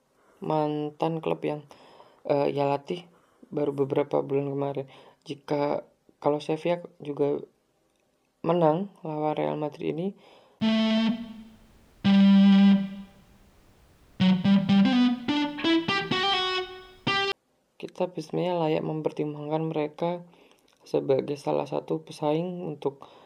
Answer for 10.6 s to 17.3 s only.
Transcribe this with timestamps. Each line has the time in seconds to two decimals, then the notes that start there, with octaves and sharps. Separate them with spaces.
10.62 A3
12.05 G3
14.21 F#3
14.45 G3
14.69 G3
14.85 C4
14.93 B3
15.29 D4
15.65 E4
15.89 G4
16.12 F#4
16.23 G4
16.33 F#4
17.08 G4